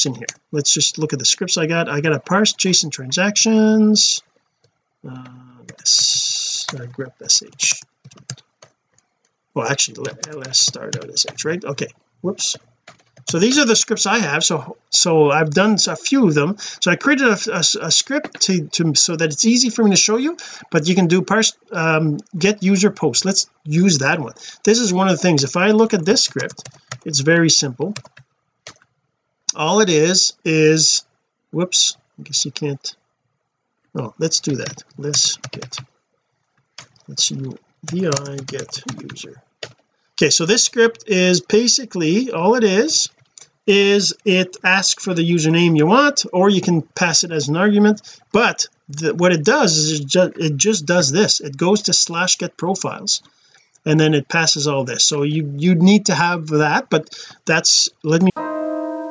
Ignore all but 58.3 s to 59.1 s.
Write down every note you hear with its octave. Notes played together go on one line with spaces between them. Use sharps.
D#4 E4 C5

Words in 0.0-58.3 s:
in here. Let's just look at the scripts I got. I got a parse JSON transactions. Uh, yes uh, grep sh well actually let, let's start out as h right? Okay whoops. So these are the scripts I have so so I've done a few of them. So I created a, a, a script to, to so that it's easy for me to show you but you can do parse um, get user post let's use that one. This is one of the things. If I look at this script it's very simple. All it is is whoops I guess you can't oh let's do that. Let's get let's see vi get user? Okay so this script is basically all it is is it asks for the username you want or you can pass it as an argument but the, what it does is it just, it just does this. It goes to slash get profiles and then it passes all this. So you you need to have that but that's let me